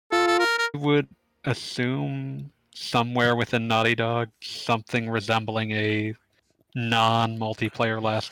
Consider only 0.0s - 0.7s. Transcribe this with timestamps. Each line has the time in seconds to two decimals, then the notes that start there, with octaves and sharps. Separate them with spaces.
0.12 F4 A4
0.27 A4
0.39 A#4
0.58 A#4